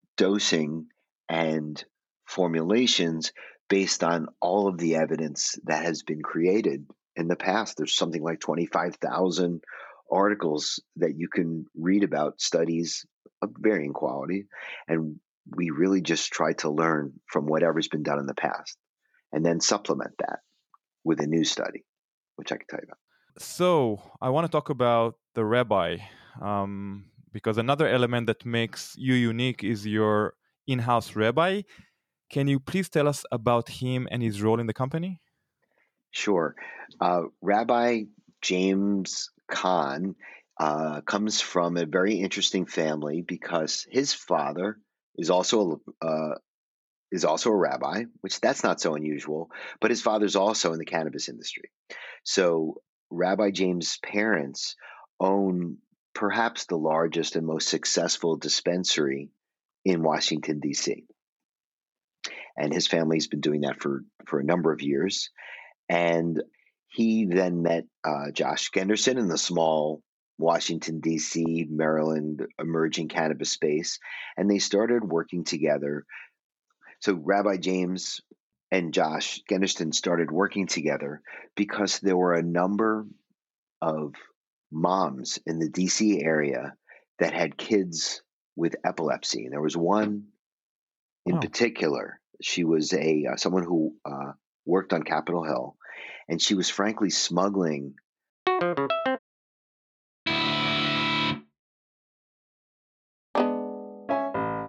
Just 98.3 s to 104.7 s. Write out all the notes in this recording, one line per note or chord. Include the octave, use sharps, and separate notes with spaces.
F#4
F3
C#3
E5
C4
D2 E4
G#3 B3 D4
C#4 E5 G#5
A1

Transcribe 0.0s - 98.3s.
dosing and formulations based on all of the evidence that has been created in the past. There's something like 25,000 articles that you can read about studies of varying quality. And we really just try to learn from whatever's been done in the past and then supplement that with a new study, which I can tell you about. So I want to talk about the rabbi. Um, because another element that makes you unique is your in-house rabbi. Can you please tell us about him and his role in the company? Sure. Uh, rabbi James Kahn uh, comes from a very interesting family because his father is also a, uh, is also a rabbi, which that's not so unusual. But his father's also in the cannabis industry. So Rabbi James' parents own perhaps the largest and most successful dispensary in Washington, D.C. And his family's been doing that for, for a number of years. And he then met uh, Josh Genderson in the small Washington, D.C., Maryland emerging cannabis space, and they started working together. So, Rabbi James and Josh Genderson started working together because there were a number of moms in the DC area that had kids with epilepsy. And there was one in oh. particular. She was a uh, someone who uh, worked on Capitol Hill, and she was frankly smuggling